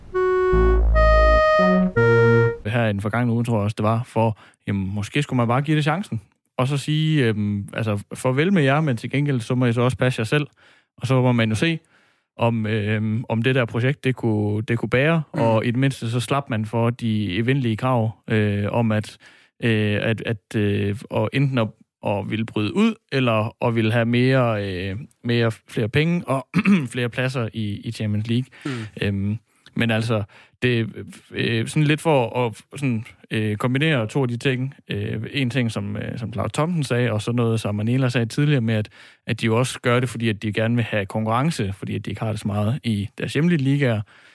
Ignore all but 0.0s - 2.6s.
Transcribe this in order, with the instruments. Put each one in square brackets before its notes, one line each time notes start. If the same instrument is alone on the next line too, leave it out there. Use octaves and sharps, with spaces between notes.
[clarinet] F#4
[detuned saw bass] A1
[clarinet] D#5
[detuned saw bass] F#3
[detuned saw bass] A#2 [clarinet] A#4